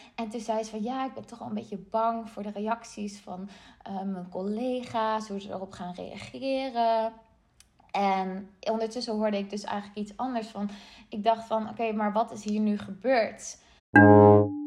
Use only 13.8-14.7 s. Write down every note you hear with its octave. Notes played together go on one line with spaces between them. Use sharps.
G#2 D4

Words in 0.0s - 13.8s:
En toen zei ze van, ja, ik ben toch wel een beetje bang voor de reacties van uh, mijn collega's. Hoe ze erop gaan reageren. En ondertussen hoorde ik dus eigenlijk iets anders van. Ik dacht van, oké, maar wat is hier nu gebeurd?